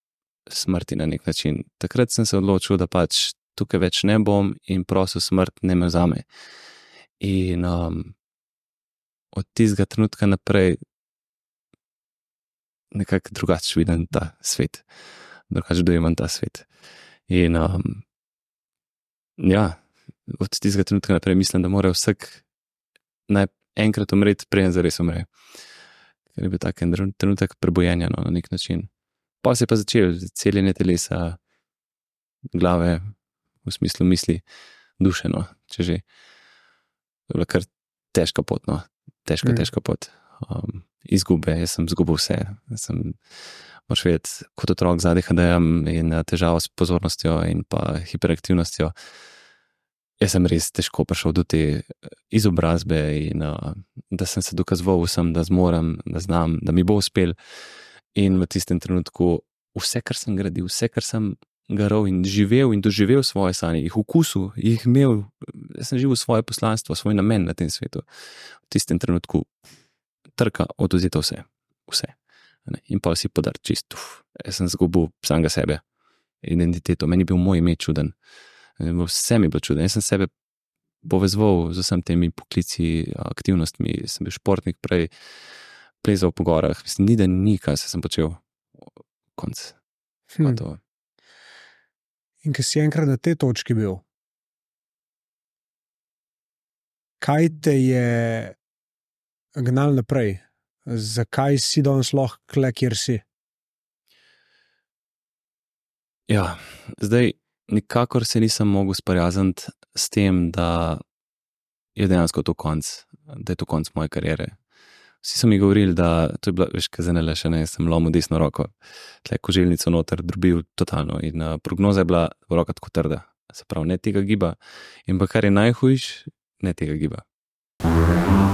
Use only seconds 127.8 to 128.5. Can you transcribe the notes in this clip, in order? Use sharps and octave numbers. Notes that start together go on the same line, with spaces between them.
E2
F2
G2